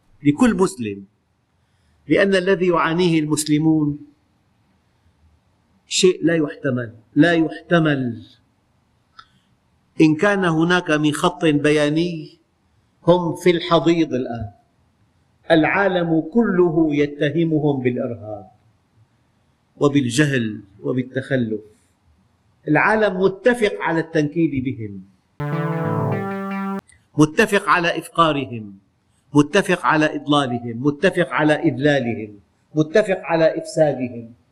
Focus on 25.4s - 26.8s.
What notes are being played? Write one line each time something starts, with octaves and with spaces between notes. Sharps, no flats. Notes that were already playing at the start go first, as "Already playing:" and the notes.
Already playing: D3
E3
D3
A2
C3
G3
G3
G3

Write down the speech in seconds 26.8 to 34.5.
متفق على إفقارهم متفق على إضلالهم متفق على إذلالهم متفق على إفسادهم